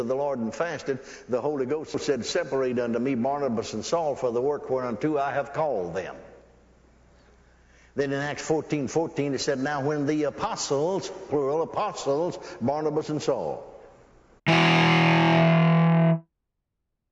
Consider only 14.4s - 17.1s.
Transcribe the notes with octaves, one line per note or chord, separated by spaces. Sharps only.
E3 E4 F#4